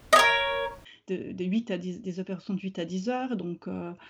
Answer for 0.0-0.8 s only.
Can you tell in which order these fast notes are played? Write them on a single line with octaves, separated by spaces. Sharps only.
D#5 C#5 A#4